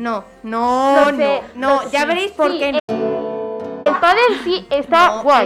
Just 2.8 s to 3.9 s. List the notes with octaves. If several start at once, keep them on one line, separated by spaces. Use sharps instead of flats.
F#2 D3 A3 B3
F#2 D3